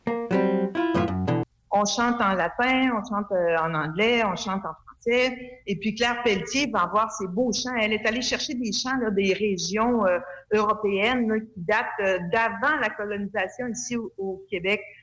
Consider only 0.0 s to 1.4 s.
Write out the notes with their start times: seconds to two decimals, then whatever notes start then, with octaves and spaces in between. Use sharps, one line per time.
0.07 A#3
0.31 F#3 G3 C4
0.75 E4 F4
0.95 F#2 A2 E3 F4 E5
1.08 F#2
1.27 B2 D3 E3